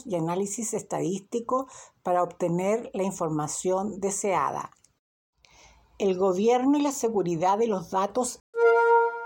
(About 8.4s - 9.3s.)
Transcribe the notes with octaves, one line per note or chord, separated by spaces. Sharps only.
A#4
F5
A#4